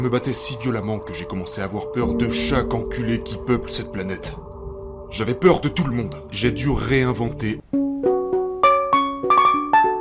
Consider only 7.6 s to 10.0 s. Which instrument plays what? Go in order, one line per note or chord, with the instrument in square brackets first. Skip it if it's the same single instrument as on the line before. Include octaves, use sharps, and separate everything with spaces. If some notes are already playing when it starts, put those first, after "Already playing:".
[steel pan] C#4
F#4 B4
F#4
C#5 D6
C#4 C#6
F#4 B4
D6
C#6
D6
D4
A5
F#4 A4